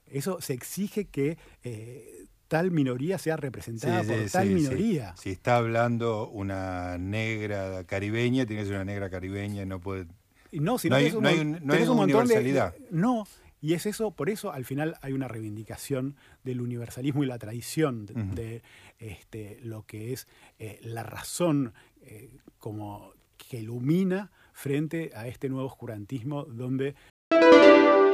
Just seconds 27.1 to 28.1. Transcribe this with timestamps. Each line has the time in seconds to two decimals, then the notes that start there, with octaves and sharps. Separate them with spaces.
27.31 E4
27.42 B4
27.52 D4
27.62 G4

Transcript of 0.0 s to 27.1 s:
Eso se exige que eh, tal minoría sea representada Sí, por sí, tal sí, minoría. Si está hablando una negra caribeña, tiene que ser una negra caribeña y no puede. No, si No hay- tenés un no hay no hay un montón de- no, y es eso, por eso al final hay una reivindicación del universalismo y la tradición de, este, lo que es eh, la razón eh, como que ilumina frente a este nuevo oscurantismo donde